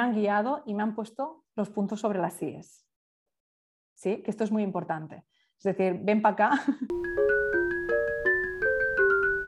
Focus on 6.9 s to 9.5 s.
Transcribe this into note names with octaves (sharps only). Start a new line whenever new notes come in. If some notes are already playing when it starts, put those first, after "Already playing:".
Already playing: F4
G#6
G#4 C#5
F#6
F4 G6
G#6
A#4 D5 G#6
G#6
F#4 A6
G#6
A4 C5 G6
G6
G4 F#6
F6
F#6